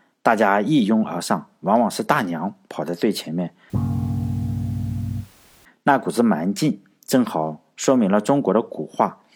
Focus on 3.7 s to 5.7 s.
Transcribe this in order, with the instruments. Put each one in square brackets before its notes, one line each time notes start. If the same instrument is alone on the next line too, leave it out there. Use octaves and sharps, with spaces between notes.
[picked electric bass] B1 G2 C#3 A#3